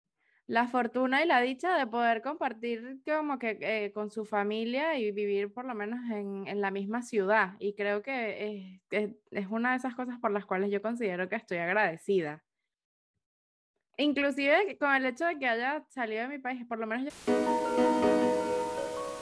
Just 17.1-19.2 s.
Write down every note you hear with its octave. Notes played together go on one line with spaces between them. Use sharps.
B3 D#4 G#4
E4
B4
B3 D#4
E4
B3 D#4 G#4
E4
B4
E4
C#5
C#6